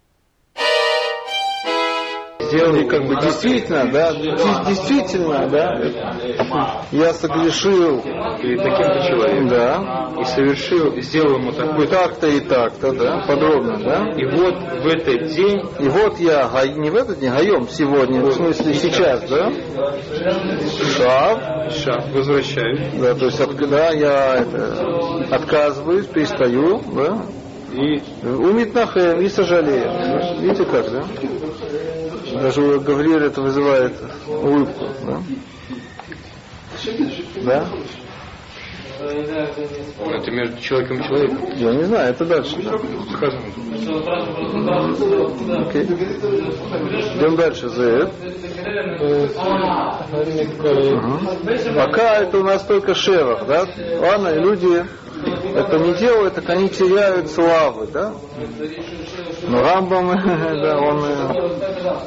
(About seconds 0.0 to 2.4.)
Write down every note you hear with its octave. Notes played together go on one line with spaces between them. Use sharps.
A#4 B4 D5 D#5 G5 A#5
G5 G6
E4 G#4 B4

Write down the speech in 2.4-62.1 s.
сделал И как бы действительно, да, де- действительно, да, я согрешил, перед таким-то человеком да, и совершил, сделал ему такой так-то и так-то, да, подробно, да. и вот в этот день И вот я, не в этот день, гаем сегодня, в смысле сейчас, да, шав, шаг возвращаюсь да, то есть от, когда я это, отказываюсь, перестаю, да, и умитнахем и сожалею. Да? Видите как, да? Даже у Гавриэля это вызывает улыбку, да? Да? Это между человеком и человеком Я не знаю, это дальше. Да? сказано. Окей. Идем дальше. Зет. Мгм. Пока это у нас только шевах, да? Ладно, и люди это не делают, так они теряют славы, да? Но Рамбам, да, он э,